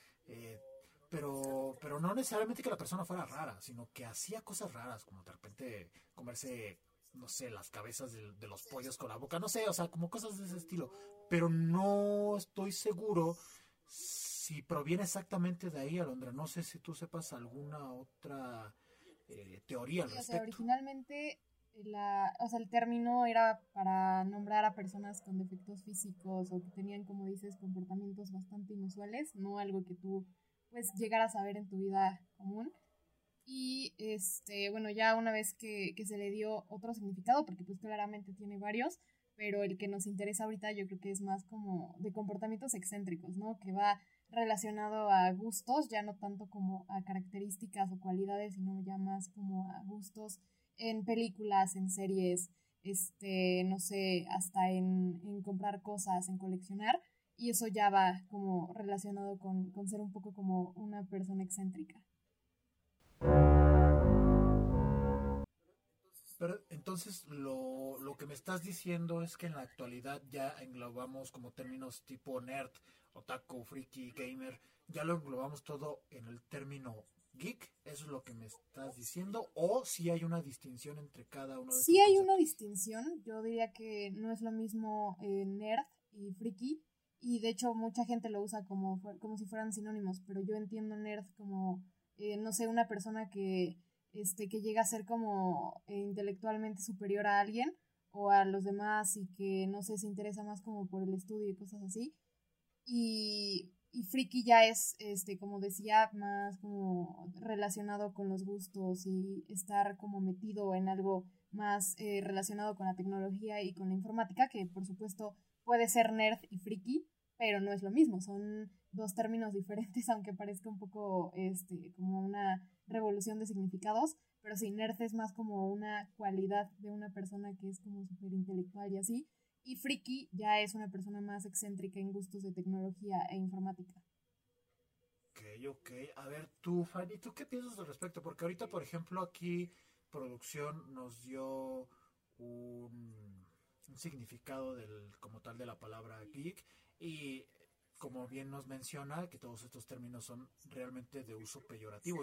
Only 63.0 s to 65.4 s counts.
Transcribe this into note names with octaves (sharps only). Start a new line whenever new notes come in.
D2
G#1
C#2